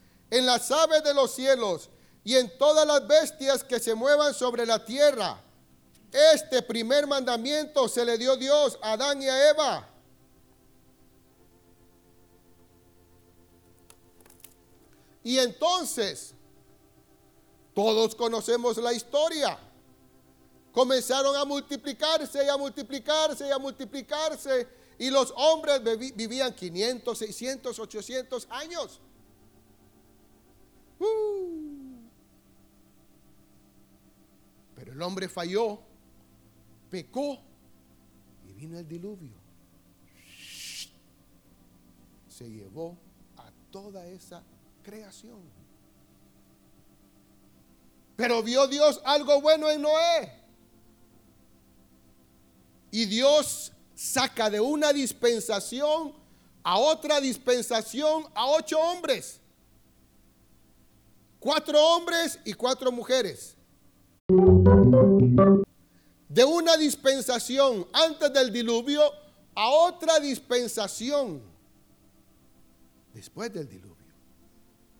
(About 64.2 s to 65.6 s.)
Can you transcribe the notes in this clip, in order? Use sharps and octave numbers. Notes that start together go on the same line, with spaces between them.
F#3
G4
F#2
G3 B4
B2
C5
G3
B2
G3 D5